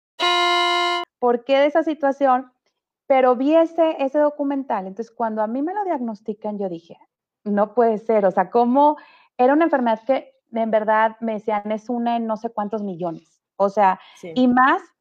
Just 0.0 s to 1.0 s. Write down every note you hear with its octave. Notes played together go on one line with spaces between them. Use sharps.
F4 B5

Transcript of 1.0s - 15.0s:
por qué de esa situación, pero vi ese, ese documental. Entonces, cuando a mí me lo diagnostican, yo dije, no puede ser, o sea, ¿cómo era una enfermedad que en verdad me decían es una en no sé cuántos millones? O sea, y más